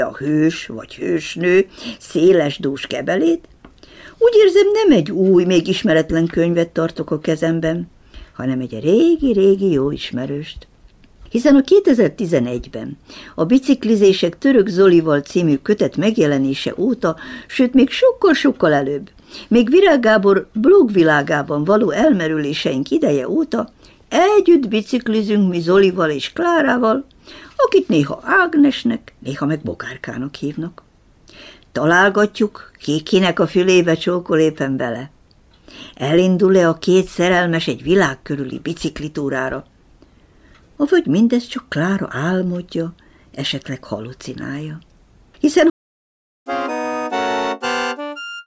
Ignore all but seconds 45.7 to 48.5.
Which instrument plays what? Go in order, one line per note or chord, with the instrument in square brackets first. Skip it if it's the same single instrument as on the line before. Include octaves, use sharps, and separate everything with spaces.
[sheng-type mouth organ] C4 C#4 F4 G#4 C5 F5
B3 D#4 D#6
A3 C#4 F#4 A#4 F#5 A5
B3 G4 C5 A5 F6 F#6
D4
F6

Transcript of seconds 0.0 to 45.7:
a hős vagy hősnő széles dús kebelét, úgy érzem, nem egy új, még ismeretlen könyvet tartok a kezemben, hanem egy régi-régi jó ismerőst. Hiszen a 2011-ben a Biciklizések Török Zolival című kötet megjelenése óta, sőt még sokkal-sokkal előbb, még Virág Gábor blogvilágában való elmerüléseink ideje óta Együtt biciklizünk mi Zolival és Klárával, akit néha Ágnesnek, néha meg Bokárkának hívnak. Találgatjuk, ki kinek a fülébe csókol éppen bele. Elindul-e a két szerelmes egy világ körüli biciklitúrára? Avagy mindez csak Klára álmodja, esetleg halucinálja. Hiszen